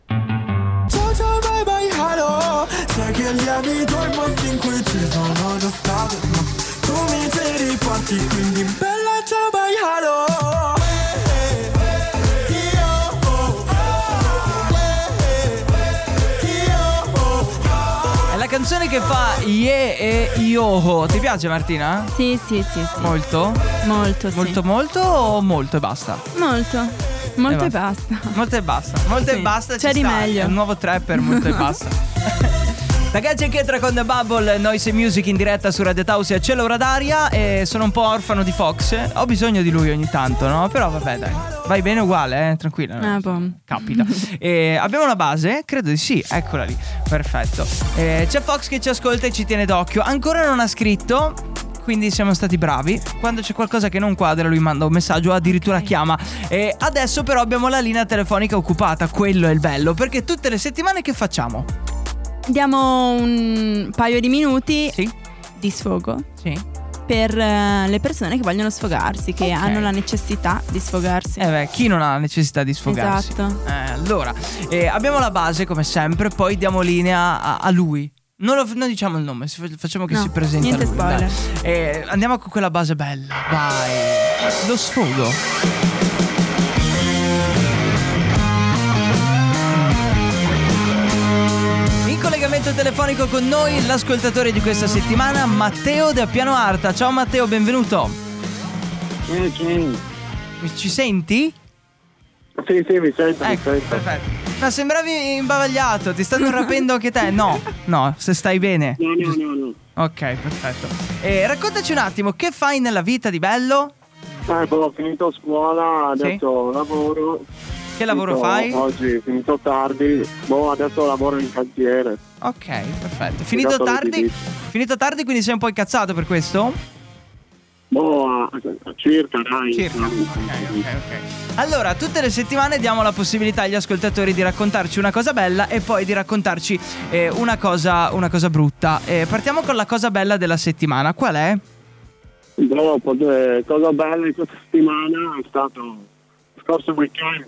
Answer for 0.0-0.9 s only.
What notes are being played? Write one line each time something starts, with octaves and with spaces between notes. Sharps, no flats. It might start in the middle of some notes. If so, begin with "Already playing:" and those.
A2
A2
G2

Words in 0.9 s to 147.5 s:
ciao ciao bye bye hello. Sai che lievito i posti in cui ci sono già stato. Ma tu mi ci riporti, quindi bella ciao bye hello. È la canzone che fa Ye e Yoho. Ti piace Martina? Sì, sì, sì, sì. Molto? Molto, sì. Molto molto o molto e basta? Molto. Molto e basta. Molto e basta. Molto e Sì, basta. c'è di sta. meglio. È un nuovo trapper, molto e basta. Ragazzi, che tra con The Bubble, Noise Music in diretta su Radio Tausia, c'è l'ora d'aria e sono un po' orfano di Fox. Ho bisogno di lui ogni tanto, no? Però vabbè, dai. Vai bene uguale, eh? Tranquilla. Ah, boh. Capita. E abbiamo una base? Credo di sì, eccola lì. Perfetto. E c'è Fox che ci ascolta e ci tiene d'occhio. Ancora non ha scritto. Quindi siamo stati bravi. Quando c'è qualcosa che non quadra, lui manda un messaggio o addirittura chiama. E adesso, però, abbiamo la linea telefonica occupata. Quello è il bello. Perché tutte le settimane che facciamo? Diamo un paio di minuti di sfogo Sì. per eh, le persone che vogliono sfogarsi, che Ok. hanno la necessità di sfogarsi. Eh beh, chi non ha la necessità di sfogarsi? Esatto. Eh, allora, eh, abbiamo la base come sempre, poi diamo linea a, a lui. Non, lo- non diciamo il nome, si fa- facciamo che No, si presenta. niente spoiler. Eh, andiamo con quella base bella, vai. Lo sfogo. Telefonico con noi l'ascoltatore di questa settimana, Matteo da Piano Arta. Ciao Matteo, benvenuto. Ci senti? Sì, sì, mi sento, mi Ecco, sento. perfetto. Ma sembravi imbavagliato, ti stanno rapendo anche te? No, no, se stai bene. No, no, no, no. Ok, perfetto. E raccontaci un attimo, che fai nella vita di bello? Eh, boh, ho finito scuola, Sì. adesso lavoro. Che lavoro fai? Oggi finito tardi, boh, adesso lavoro in cantiere. Ok, perfetto. Finito tardi? Finito tardi, quindi sei un po' incazzato per questo? Boh, a, circa, dai. Circa. Ok, ok, ok. Allora, tutte le settimane diamo la possibilità agli ascoltatori di raccontarci una cosa bella e poi di raccontarci eh, una, cosa, una cosa brutta. Eh, partiamo con la cosa bella della settimana. Qual è? Boh, cosa bella di questa settimana è stato scorso weekend